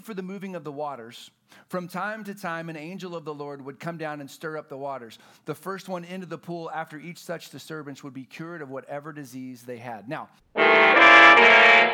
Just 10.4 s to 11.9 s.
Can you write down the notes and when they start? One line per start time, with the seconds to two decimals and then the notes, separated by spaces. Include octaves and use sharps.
10.56 A#2 D#3 E3 G3 A3
10.95 C#3 A#3 C#4 E4 C5 D5
11.36 B2 E3 F#3 A3 A#3